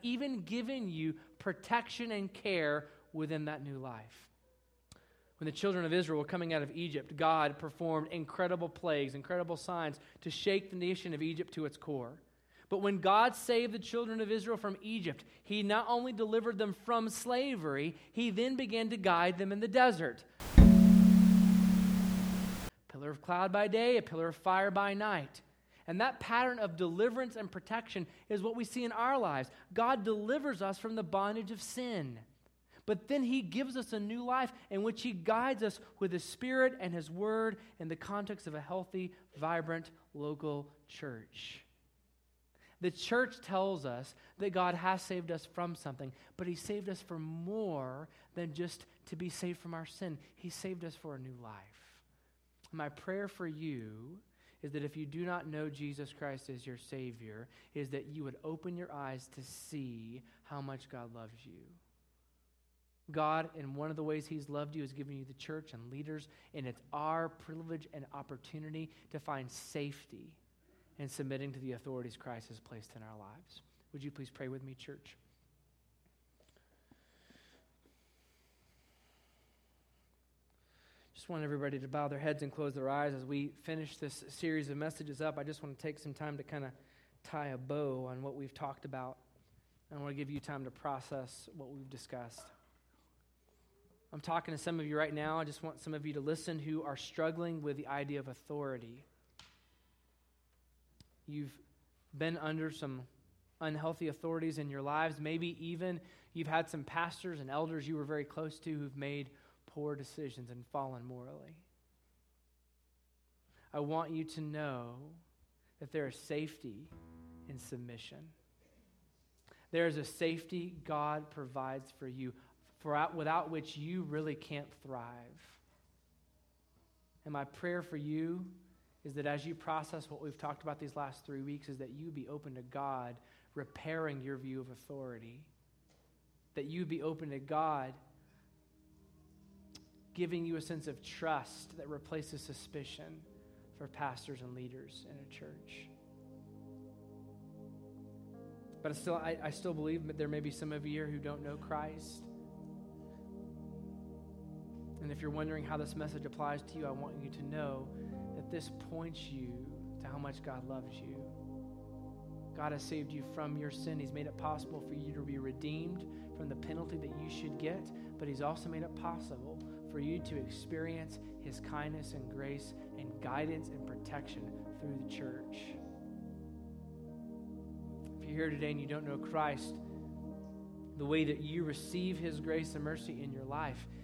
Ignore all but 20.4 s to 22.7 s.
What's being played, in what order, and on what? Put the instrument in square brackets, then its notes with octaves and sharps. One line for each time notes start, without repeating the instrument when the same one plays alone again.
[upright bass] F#3 A3